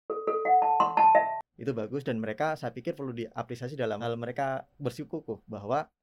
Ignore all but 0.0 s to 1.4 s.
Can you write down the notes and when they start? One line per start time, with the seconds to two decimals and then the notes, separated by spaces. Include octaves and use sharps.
0.10 A4
0.27 A4
0.45 F#5
0.62 A5
0.80 C6
0.97 A5
1.15 E5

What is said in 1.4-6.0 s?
Itu bagus dan mereka saya pikir perlu diapresiasi dalam hal mereka bersikukuh bahwa